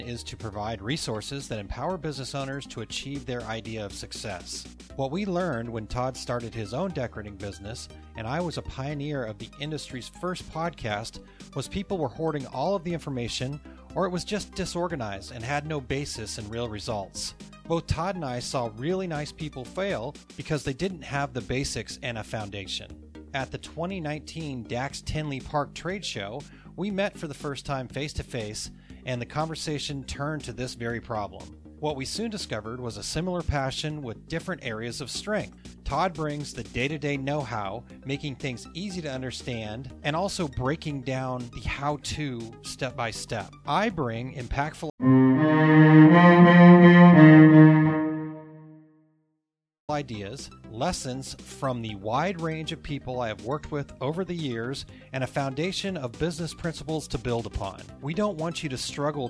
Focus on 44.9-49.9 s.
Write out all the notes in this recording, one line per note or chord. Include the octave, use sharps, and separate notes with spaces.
C3
D#3
F3
F3
F3
D#3
D#3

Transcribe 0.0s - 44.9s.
is to provide resources that empower business owners to achieve their idea of success. What we learned when Todd started his own decorating business, and I was a pioneer of the industry's first podcast, was people were hoarding all of the information, or it was just disorganized and had no basis in real results. Both Todd and I saw really nice people fail because they didn't have the basics and a foundation. At the 2019 Dax Tinley Park Trade Show, we met for the first time face to face, and the conversation turned to this very problem. What we soon discovered was a similar passion with different areas of strength. Todd brings the day to day know how, making things easy to understand, and also breaking down the how to step by step. I bring impactful